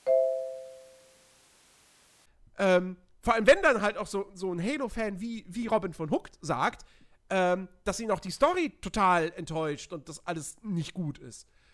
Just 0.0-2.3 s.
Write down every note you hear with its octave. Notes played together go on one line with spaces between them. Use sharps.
C5 E5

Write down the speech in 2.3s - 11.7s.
Ähm, vor allem, wenn dann halt auch so, so ein Halo-Fan wie, wie Robin von Hook sagt, ähm, dass ihn auch die Story total enttäuscht und das alles nicht gut ist.